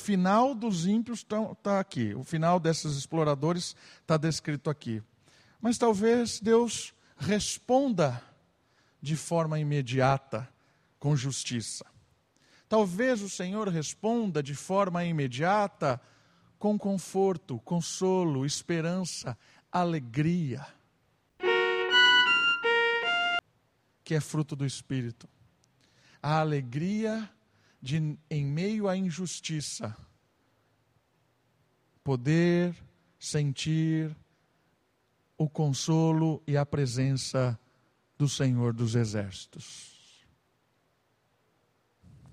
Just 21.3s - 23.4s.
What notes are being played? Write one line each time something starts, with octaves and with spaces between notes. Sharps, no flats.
F#4 A#4
B5 F#6
F6
A#4
F5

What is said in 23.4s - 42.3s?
que é fruto do Espírito. A alegria de, em meio à injustiça, poder sentir o consolo e a presença do Senhor dos Exércitos.